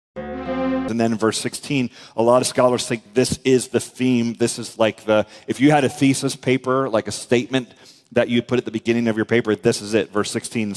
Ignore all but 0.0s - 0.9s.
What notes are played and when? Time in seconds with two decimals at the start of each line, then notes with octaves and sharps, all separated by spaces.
0.16 D2
0.31 C4
0.46 F3